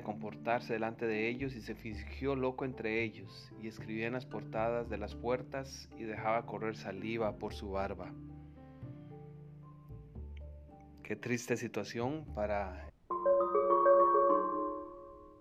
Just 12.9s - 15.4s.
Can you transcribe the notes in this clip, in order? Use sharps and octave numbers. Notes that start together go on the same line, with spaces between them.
F4 C6
C#5
F4 D#6
G#4
F4 C#6
C#5
F4 C#6
G#4
D#4 C6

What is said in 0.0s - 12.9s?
comportarse delante de ellos y se fingió loco entre ellos, y escribía en las portadas de las puertas y dejaba correr saliva por su barba. Qué triste situación para